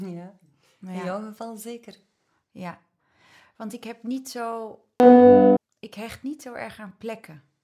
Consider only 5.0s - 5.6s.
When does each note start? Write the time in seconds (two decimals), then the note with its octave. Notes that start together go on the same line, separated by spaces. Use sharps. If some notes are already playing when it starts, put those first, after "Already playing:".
Already playing: B3
5.18 G2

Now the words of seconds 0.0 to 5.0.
Ja, Nou in ja. jouw geval zeker. Ja, want ik heb niet zo,